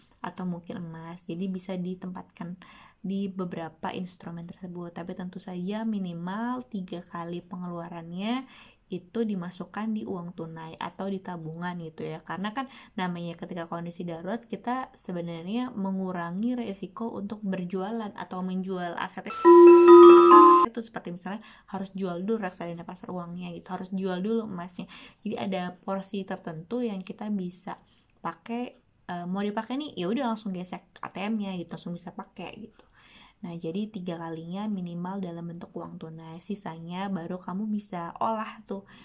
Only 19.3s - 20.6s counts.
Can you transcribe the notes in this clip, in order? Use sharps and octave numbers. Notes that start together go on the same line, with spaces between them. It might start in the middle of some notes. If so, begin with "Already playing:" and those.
Already playing: A#4
F4
A#4
F4 D#6
D6
A#4
D#6
D#4 C6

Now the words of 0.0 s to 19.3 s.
atau mungkin emas. Jadi bisa ditempatkan di beberapa instrumen tersebut. Tapi tentu saja minimal tiga kali pengeluarannya itu dimasukkan di uang tunai atau di tabungan gitu ya. Karena kan namanya ketika kondisi darurat kita sebenarnya mengurangi resiko untuk berjualan atau menjual aset